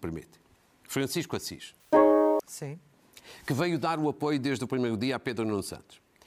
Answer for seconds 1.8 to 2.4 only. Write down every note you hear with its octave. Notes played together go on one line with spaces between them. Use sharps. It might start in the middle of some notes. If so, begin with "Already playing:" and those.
D#4 G#4 C#5